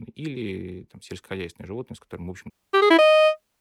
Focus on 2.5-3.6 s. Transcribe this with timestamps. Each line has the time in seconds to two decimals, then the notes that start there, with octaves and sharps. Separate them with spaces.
2.74 G4
2.82 G#4
2.90 E4
2.98 D#5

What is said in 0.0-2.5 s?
или там, сельскохозяйственные животные, с которыми, в общем,